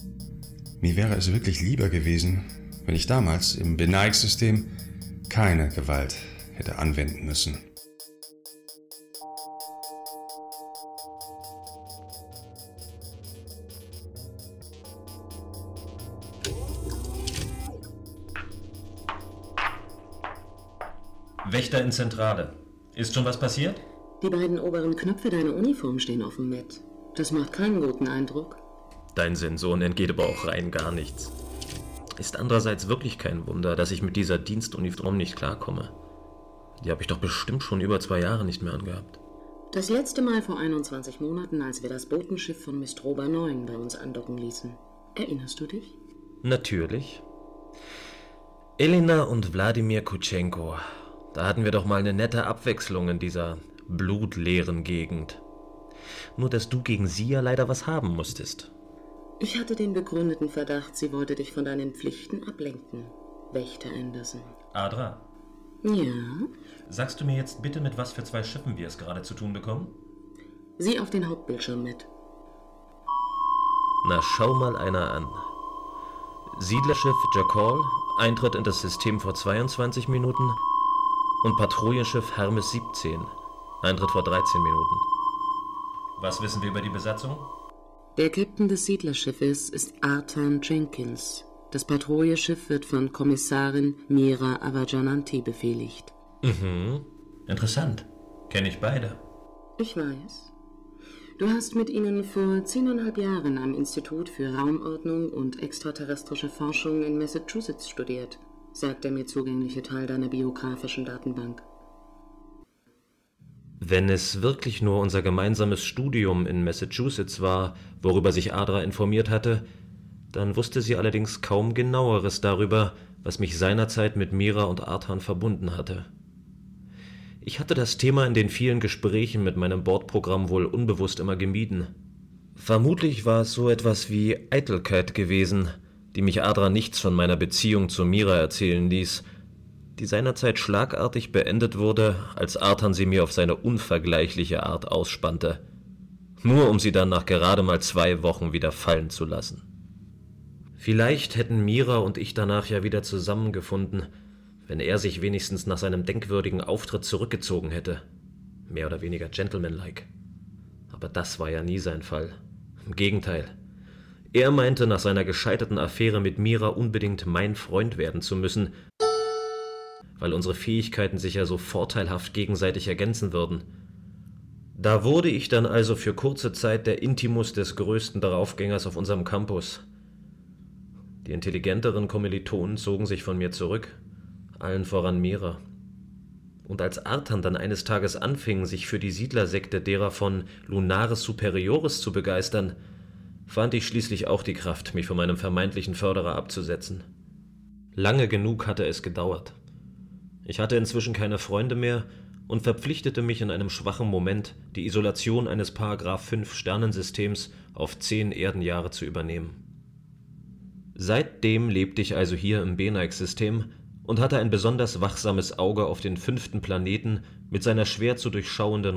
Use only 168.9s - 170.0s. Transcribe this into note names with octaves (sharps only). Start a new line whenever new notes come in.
A4 F#5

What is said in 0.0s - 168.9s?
Mir wäre es wirklich lieber gewesen, wenn ich damals im Beneig-System keine Gewalt hätte anwenden müssen. Wächter in Zentrale. Ist schon was passiert? Die beiden oberen Knöpfe deiner Uniform stehen offen mit. Das macht keinen guten Eindruck. Dein Sensoren entgeht aber auch rein gar nichts. Ist andererseits wirklich kein Wunder, dass ich mit dieser Dienstuniform nicht klarkomme. Die habe ich doch bestimmt schon über zwei Jahre nicht mehr angehabt. Das letzte Mal vor 21 Monaten, als wir das Botenschiff von Mistroba 9 bei uns andocken ließen. Erinnerst du dich? Natürlich. Elena und Wladimir Kutschenko. Da hatten wir doch mal eine nette Abwechslung in dieser blutleeren Gegend. Nur dass du gegen sie ja leider was haben musstest. Ich hatte den begründeten Verdacht, sie wollte dich von deinen Pflichten ablenken. Wächter Anderson. Adra, Ja? sagst du mir jetzt bitte, mit was für zwei Schiffen wir es gerade zu tun bekommen? Sieh auf den Hauptbildschirm mit. Na, schau mal einer an. Siedlerschiff Jackal, Eintritt in das System vor 22 Minuten und Patrouillenschiff Hermes 17, Eintritt vor 13 Minuten. Was wissen wir über die Besatzung? Der Captain des Siedlerschiffes ist Artan Jenkins. Das Patrouilleschiff wird von Kommissarin Mira Avajananti befehligt. Mhm. Interessant. Kenne ich beide. Ich weiß. Du hast mit ihnen vor zehneinhalb Jahren am Institut für Raumordnung und extraterrestrische Forschung in Massachusetts studiert, sagt der mir zugängliche Teil deiner biografischen Datenbank. Wenn es wirklich nur unser gemeinsames Studium in Massachusetts war, worüber sich Adra informiert hatte, dann wusste sie allerdings kaum genaueres darüber, was mich seinerzeit mit Mira und Artan verbunden hatte. Ich hatte das Thema in den vielen Gesprächen mit meinem Bordprogramm wohl unbewusst immer gemieden. Vermutlich war es so etwas wie Eitelkeit gewesen, die mich Adra nichts von meiner Beziehung zu Mira erzählen ließ, die seinerzeit schlagartig beendet wurde, als Artan sie mir auf seine unvergleichliche Art ausspannte, nur um sie dann nach gerade mal zwei Wochen wieder fallen zu lassen. Vielleicht hätten Mira und ich danach ja wieder zusammengefunden, wenn er sich wenigstens nach seinem denkwürdigen Auftritt zurückgezogen hätte. Mehr oder weniger gentlemanlike. Aber das war ja nie sein Fall. Im Gegenteil. Er meinte nach seiner gescheiterten Affäre mit Mira unbedingt mein Freund werden zu müssen,